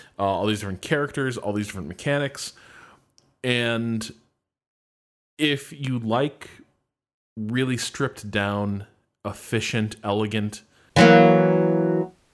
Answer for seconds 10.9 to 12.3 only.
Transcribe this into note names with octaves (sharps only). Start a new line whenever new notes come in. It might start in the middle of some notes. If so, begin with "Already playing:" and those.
E3 F#3 A#3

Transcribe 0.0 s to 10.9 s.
uh, all these different characters, all these different mechanics. And if you like really stripped down, efficient, elegant